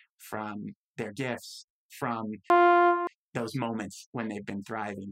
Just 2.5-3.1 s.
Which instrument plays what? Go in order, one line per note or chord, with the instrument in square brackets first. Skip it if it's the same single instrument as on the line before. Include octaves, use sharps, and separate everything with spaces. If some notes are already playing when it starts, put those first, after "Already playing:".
Already playing: [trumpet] F4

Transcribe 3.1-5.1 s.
those moments when they've been thriving.